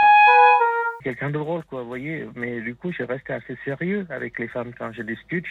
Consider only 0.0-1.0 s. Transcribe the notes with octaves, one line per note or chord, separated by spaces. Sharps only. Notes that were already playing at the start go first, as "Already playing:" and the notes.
Already playing: G#5
B4
A#4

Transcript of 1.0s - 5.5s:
quelqu'un de drôle, quoi, vous voyez. Mais du coup, je reste assez sérieux avec les femmes quand je discute.